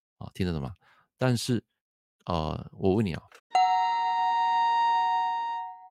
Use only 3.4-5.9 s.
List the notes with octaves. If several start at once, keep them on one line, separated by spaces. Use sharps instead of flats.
F#5 A#5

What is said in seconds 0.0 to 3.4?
啊，听得懂吗？但是，呃，我问你啊，